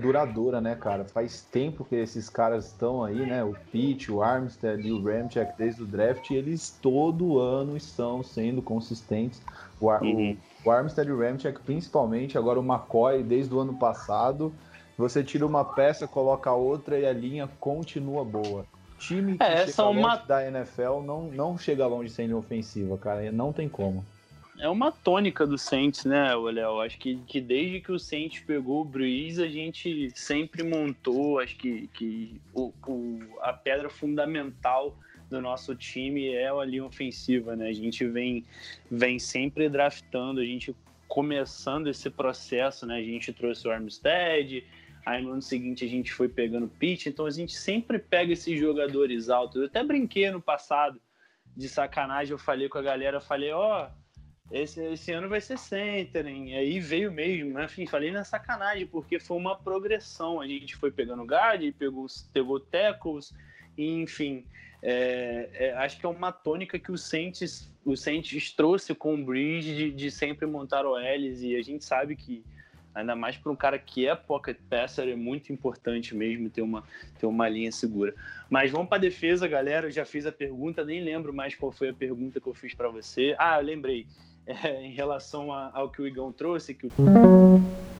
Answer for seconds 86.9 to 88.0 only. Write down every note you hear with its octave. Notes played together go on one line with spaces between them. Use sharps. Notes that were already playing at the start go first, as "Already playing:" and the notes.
C#3
G3
A#3
F#3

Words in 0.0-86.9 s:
duradoura, né, cara? Faz tempo que esses caras estão aí, né? O Pitt, o Armstead e o Ramchek desde o draft, e eles todo ano estão sendo consistentes. O, Ar- Uhum. o, o Armstead e o Ramchek principalmente, agora o McCoy desde o ano passado. Você tira uma peça, coloca outra e a linha continua boa. Time que É, são uma- da NFL não, não chega longe sem linha ofensiva, cara. Não tem como. É uma tônica do Saints, né, Léo? Acho que, que desde que o Saints pegou o Breeze, a gente sempre montou, acho que, que o, o- a pedra fundamental do nosso time é a linha ofensiva, né? A gente vem, vem sempre draftando, a gente começando esse processo, né? A gente trouxe o Armstead, aí no ano seguinte a gente foi pegando Pitt, então a gente sempre pega esses jogadores altos. Eu até brinquei no passado, de sacanagem, eu falei com a galera, falei, ó... esse, esse ano vai ser center, hein? Aí veio mesmo, né? Enfim, falei na sacanagem, porque foi uma progressão. A gente foi pegando guard, pegou, pegou tackles, enfim. é, é, acho que é uma tônica que o Saints, o Saints trouxe com o Bridge de, de sempre montar OLs, e a gente sabe que, ainda mais para um cara que é pocket passer, é muito importante mesmo ter uma, ter uma linha segura. Mas vamos para defesa, galera. Eu já fiz a pergunta, nem lembro mais qual foi a pergunta que eu fiz para você. Ah, eu lembrei. É, em relação a- ao que o Igão trouxe, que o